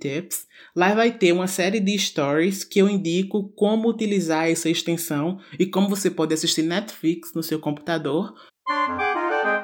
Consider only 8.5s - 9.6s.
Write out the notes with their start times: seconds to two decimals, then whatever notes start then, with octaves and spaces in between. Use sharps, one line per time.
8.67 D4 C#5 C6
8.86 F2
8.98 G#4 F#5 G5 D6
9.15 D#4 F4
9.29 A4 D5 F#5 G5
9.43 G#3 C4 G#4 D#5 G5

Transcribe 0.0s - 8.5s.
Tips. Lá vai ter uma série de stories que eu indico como utilizar essa extensão e como você pode assistir Netflix no seu computador